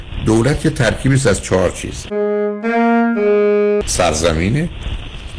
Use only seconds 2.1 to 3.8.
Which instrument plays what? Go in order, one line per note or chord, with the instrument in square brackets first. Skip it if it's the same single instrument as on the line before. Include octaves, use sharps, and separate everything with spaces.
[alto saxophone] G#3
A#3
G#3